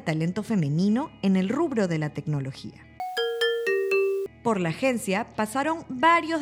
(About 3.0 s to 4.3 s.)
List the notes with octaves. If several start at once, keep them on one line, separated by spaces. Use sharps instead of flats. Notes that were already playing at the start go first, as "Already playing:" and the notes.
Already playing: F#5
A#4 G#6
A#4 A6
G4 A#6
G4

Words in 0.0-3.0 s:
talento femenino en el rubro de la tecnología.